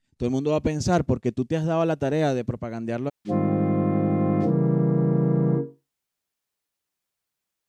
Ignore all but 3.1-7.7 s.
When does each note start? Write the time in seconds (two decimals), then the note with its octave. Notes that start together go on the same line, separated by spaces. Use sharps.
3.27 G#2 D#3 G3 C4 F4
4.43 C#3 E3 G3 A#3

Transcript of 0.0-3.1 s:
todo el mundo va a pensar, porque tú te has dado la tarea de propagandearlo